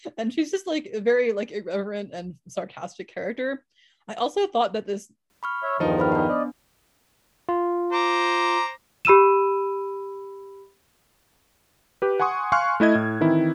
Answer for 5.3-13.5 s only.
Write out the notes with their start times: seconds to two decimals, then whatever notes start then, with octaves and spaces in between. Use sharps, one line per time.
5.43 B5 C#6 F6
5.63 C#5 E5
5.80 E2 G2 D#3 F3 D#4
5.98 C5 B5 F6
6.12 B3 D4
6.28 D5 D#5
7.49 F4
7.92 C5 A#5 D6
9.05 G4 B5 E6 D#7 E7
12.02 G4 B4
12.20 F#5 G#5 C6 C#6 D#6
12.52 F5 G#5 C6 C#6 F6 F#6
12.80 A3 E4 D#5 G#6
12.95 A2
13.21 D#3 E3 C4 E4